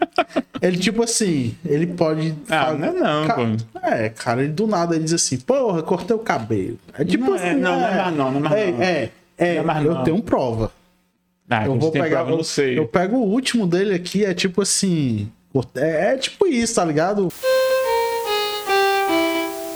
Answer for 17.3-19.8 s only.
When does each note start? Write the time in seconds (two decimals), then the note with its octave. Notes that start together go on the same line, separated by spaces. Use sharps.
17.44 C5
17.85 A#4
18.25 G#4
18.67 G4
19.09 E4